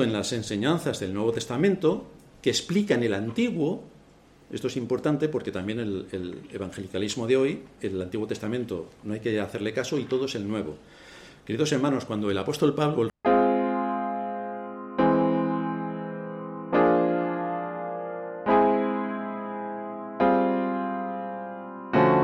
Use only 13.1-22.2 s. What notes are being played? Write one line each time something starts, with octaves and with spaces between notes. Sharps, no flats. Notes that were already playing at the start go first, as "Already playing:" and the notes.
G#3 C4 F4 G#4
E3 G#3 C4
F3 A#3 D4 F4 G#4
G#3 C4 E4 G#4
G3 C4 F4 G#4
D3 F3 A3 C#4 F#4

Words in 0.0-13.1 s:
en las enseñanzas del Nuevo Testamento, que explican el Antiguo, esto es importante porque también el, evangelicalismo de hoy, el Antiguo Testamento, no hay que hacerle caso y todo es el Nuevo. Queridos hermanos, cuando el apóstol Pablo o el